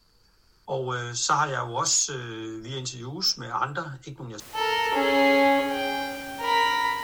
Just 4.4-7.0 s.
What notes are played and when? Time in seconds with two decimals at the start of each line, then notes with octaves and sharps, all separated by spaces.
4.55 A4 A#4
4.94 C#4 G#4
5.71 G5
6.40 A#4 B5